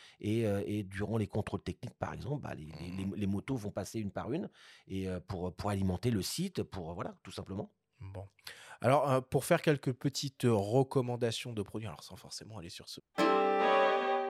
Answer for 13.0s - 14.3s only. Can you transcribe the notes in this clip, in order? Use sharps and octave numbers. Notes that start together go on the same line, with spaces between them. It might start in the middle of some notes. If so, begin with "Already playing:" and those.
G3 C4 D4 E4 G4 A4 D5
B3 C#5 D#5